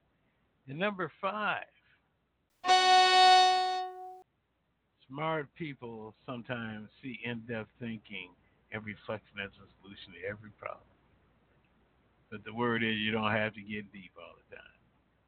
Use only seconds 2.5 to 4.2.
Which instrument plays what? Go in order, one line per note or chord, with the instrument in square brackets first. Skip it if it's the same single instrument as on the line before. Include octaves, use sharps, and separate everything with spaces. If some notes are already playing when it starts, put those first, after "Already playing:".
[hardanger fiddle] F#4 F#5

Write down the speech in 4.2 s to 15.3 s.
smart people sometimes see in depth thinking and reflection as a solution to every problem. But the word is you don't have to get deep all the time.